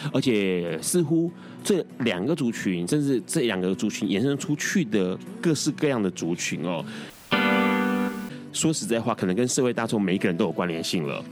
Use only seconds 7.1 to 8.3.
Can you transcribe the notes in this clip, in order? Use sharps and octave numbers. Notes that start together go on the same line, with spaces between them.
G3 A#3 B3 D4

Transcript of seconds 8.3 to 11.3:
说实在话，可能跟社会大众每一个人都有关联性了。